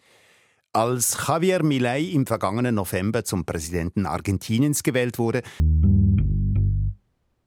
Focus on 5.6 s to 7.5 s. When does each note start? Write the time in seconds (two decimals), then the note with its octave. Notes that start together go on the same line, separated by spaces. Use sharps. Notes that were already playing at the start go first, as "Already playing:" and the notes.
Already playing: D#2
5.83 G2
6.18 G1
6.55 G1